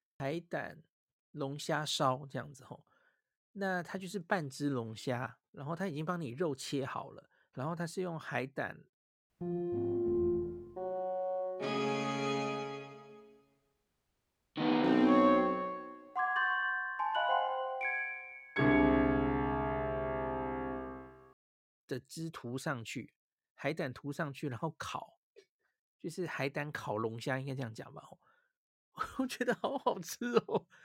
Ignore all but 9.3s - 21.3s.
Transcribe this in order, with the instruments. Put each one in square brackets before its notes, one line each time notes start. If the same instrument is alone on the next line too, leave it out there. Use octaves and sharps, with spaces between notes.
[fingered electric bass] F3 [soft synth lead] F4
[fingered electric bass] G#2 A#3 C4
F1 E2 A3
[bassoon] F#3
[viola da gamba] C#3 A3 G#4 [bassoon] G#3
[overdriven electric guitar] D#3 B3
[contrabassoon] B1 [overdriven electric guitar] C4
[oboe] C#5
[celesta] F#5 C6 D6 G#6
C6 C#6 G6 A6 F#7
G#5 A5 C6
D#5 F5 G#5 B5 F#6 F#7
C5 F#5 G5 C6
G#6 C#7 D7
[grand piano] C2 D3 G#3 G#6 C#7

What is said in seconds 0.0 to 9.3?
海胆龙虾烧这样子吼，那它就是半只龙虾，然后它已经帮你肉切好了，然后它是用海胆